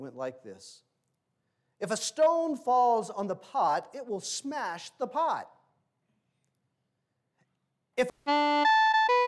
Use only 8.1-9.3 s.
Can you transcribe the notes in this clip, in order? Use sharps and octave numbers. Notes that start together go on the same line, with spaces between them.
D4
A5
A5
B4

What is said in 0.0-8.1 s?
went like this If a stone falls on the pot, it will smash the pot. If